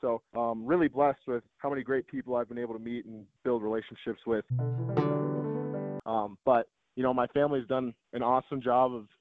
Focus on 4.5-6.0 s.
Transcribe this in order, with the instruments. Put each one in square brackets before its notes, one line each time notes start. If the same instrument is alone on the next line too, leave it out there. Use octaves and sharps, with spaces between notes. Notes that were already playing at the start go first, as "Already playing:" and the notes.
Already playing: [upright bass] B2
[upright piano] D3
E3
G3
[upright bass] D3 [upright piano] F#3
[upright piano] G3
B3
B3
A3
B3
A3
G3